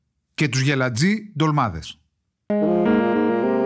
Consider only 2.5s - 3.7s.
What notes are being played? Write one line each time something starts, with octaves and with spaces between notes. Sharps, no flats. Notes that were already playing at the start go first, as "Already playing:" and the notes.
Already playing: G#3
D#3
F3
G#2 A#3
A#2
G#2
A#2
C3